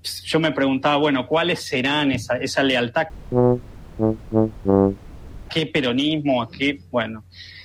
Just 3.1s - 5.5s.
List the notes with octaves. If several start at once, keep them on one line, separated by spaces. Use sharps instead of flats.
B2
A2
A2
G2